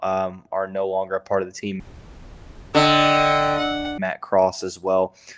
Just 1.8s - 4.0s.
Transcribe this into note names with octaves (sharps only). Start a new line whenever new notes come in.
D3 D#5 G5 E6
F#5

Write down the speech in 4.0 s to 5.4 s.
Matt Cross as well.